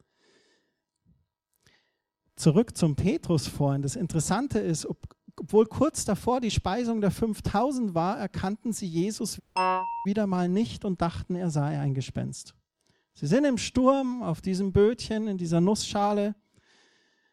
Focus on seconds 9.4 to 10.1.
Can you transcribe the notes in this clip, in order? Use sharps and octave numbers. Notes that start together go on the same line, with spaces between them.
F#3 A#5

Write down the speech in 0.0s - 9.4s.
Zurück zum Petrus vorhin. Das Interessante ist, ob, obwohl kurz davor die Speisung der 5000 war, erkannten sie Jesus